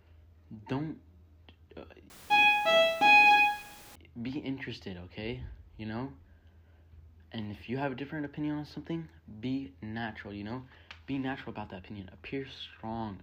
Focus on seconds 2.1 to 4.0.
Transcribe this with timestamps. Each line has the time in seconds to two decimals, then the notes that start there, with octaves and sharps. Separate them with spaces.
2.31 G#5
2.66 E5
3.01 G#5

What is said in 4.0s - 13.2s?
be interested, okay? You know? And if you have a different opinion on something, be natural, you know? Be natural about that opinion. Appear strong.